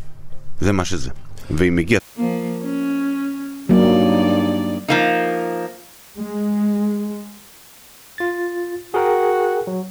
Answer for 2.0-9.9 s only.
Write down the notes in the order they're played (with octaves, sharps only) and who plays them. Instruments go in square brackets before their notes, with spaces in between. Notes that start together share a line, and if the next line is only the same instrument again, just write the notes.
[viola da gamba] F3 A#3
C#4
[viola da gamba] G2 D#4 D5 [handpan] F#3 A#3
[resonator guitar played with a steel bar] F3 A#3 D#4
[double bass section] G#3
[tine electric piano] F4 A6
[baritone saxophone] F#4 [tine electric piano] G#4 A#4 G5
[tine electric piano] F#3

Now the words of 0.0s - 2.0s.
זה מה שזה. ואם מגיע